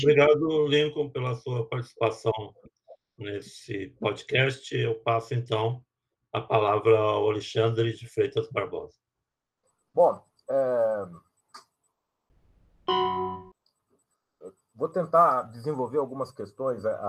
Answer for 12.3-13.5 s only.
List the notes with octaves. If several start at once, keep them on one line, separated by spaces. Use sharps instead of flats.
F#2 F#4 B5 C6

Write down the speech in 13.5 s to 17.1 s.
Vou tentar desenvolver algumas questões é,